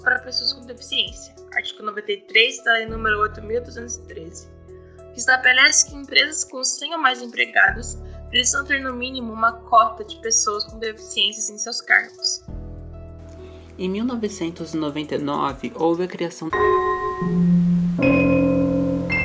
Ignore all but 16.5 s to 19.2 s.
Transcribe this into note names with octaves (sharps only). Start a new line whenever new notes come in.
F#4 G#4 C6 A#6
F3
F1 C#4 C5 D#7
C7 E7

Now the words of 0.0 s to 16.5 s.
para Pessoas com Deficiência, artigo 93 da Lei nº 8.213, que estabelece que empresas com 100 ou mais empregados precisam ter no mínimo uma cota de pessoas com deficiências em seus cargos. Em 1999, houve a criação